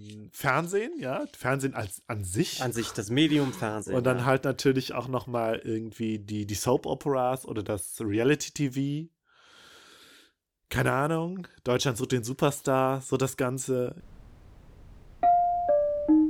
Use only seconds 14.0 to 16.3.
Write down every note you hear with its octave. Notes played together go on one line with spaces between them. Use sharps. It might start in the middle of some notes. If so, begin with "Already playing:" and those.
F5
D5
D#4